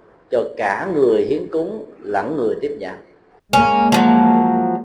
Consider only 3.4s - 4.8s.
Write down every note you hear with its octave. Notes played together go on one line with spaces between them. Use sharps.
G#3 A#3 C#4
F3 F#3